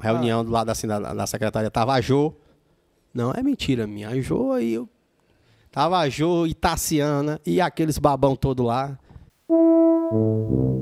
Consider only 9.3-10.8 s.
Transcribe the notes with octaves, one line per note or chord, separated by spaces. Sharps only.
E4
A2
C2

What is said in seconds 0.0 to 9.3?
Reunião do lado assim, da, da secretaria. Tava a Jô. Não, é mentira minha. A Jô aí. Eu... Tava a Jô e e aqueles babão todo lá.